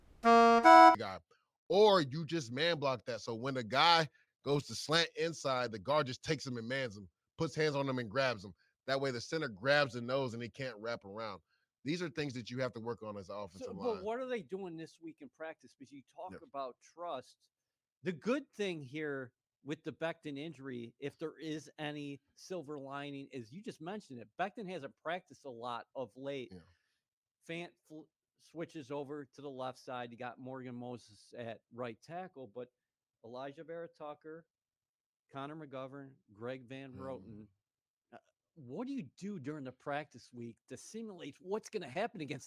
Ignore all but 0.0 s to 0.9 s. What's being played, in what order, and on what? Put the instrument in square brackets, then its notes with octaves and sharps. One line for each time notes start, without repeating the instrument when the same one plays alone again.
[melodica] A#3
E4 F#5